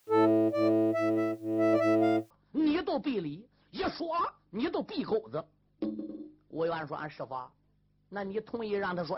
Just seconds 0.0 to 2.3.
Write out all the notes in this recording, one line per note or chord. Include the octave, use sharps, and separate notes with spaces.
A2 A4
A2 D5
A2 E5
E5
A2
E5
D5
A2 E5
F5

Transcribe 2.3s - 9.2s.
你都闭礼；一说，你都闭口子。我愿说，俺师傅，那你同意让他说？